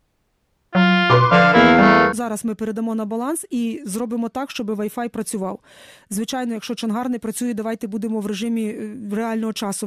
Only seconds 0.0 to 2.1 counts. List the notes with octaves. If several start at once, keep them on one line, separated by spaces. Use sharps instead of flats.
F#3 F4
B2 B4 C6 D6
D3 F3 D4 F5
E2 A#3 E4 F5
G3 A3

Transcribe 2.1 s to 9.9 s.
Зараз ми передамо на баланс і зробимо так, щоб Wi-Fi працював. Звичайно, якщо Чонгар не працює, давайте будемо в режимі е, реального часу.